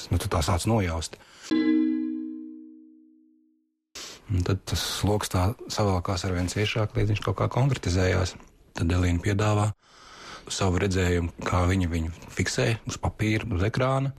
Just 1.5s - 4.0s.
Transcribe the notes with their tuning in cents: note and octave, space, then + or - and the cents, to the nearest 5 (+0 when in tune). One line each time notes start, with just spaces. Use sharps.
B3 +40 D#4 +15 A#4 -45